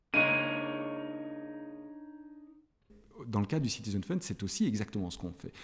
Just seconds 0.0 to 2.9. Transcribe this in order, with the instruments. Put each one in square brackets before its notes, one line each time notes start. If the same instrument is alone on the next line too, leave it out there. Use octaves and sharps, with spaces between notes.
[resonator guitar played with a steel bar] C#3 G#3 A#3 [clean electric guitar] D4 D#4 C#5 [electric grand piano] D#7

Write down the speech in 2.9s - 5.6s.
dans le cas du Citizen Fund, c'est aussi exactement ce qu'on fait.